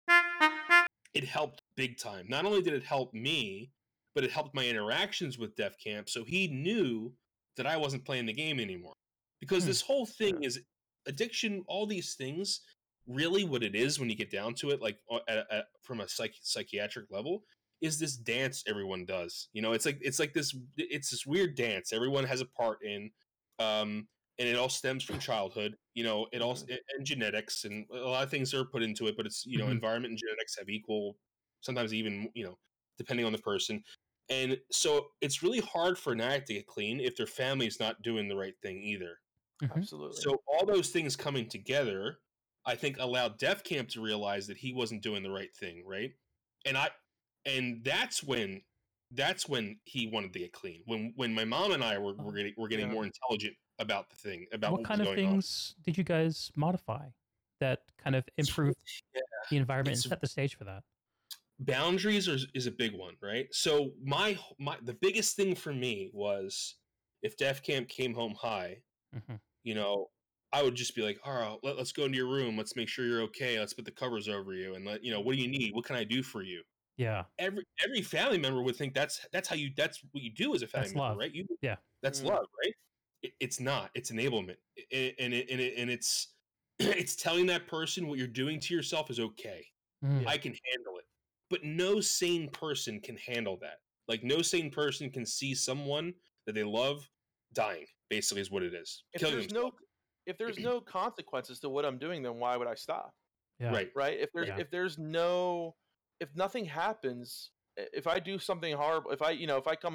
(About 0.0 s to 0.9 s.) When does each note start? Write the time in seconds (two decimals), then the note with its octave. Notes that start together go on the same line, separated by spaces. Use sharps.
0.09 F4
0.41 D#4
0.70 F4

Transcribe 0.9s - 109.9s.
it helped big time not only did it help me but it helped my interactions with def camp so he knew that i wasn't playing the game anymore because Hmm. this whole thing is addiction all these things really what it is when you get down to it like uh, at, at, from a psych, psychiatric level is this dance everyone does you know it's like it's like this it's this weird dance everyone has a part in um and it all stems from childhood you know it also and genetics and a lot of things are put into it but it's you know Mhm. environment and genetics have equal sometimes even you know depending on the person and so it's really hard for an addict to get clean if their family's not doing the right thing either Mhm. Absolutely. so all those things coming together, I think allowed Def Camp to realize that he wasn't doing the right thing, right? And I and that's when that's when he wanted to get clean. When when my mom and I were, were getting were getting Yeah. more intelligent about the thing, about What what, kind was of going on. things did you guys modify that kind of improved Yeah. the environment and set the stage for that? boundaries are, is a big one, right? So my my the biggest thing for me was if Def Camp came home high, Mhm. you know, I would just be like, all right, let, let's go into your room. Let's make sure you're okay. Let's put the covers over you, and let you know what do you need? What can I do for you? Yeah. Every every family member would think that's that's how you that's what you do as a family That's member, love. right? You Yeah. that's Mm. love, right? It, it's not. It's enablement, and and it, and, it, and it's it's telling that person what you're doing to yourself is okay. Mm. I can handle it. But no sane person can handle that. Like no sane person can see someone that they love dying. Basically, is what it is. if Killing there's themselves. no if there's no consequences to what I'm doing, then why would I stop? Yeah. right. Right? If there's Yeah. if there's no if nothing happens, if I do something horrible, if I you know if I come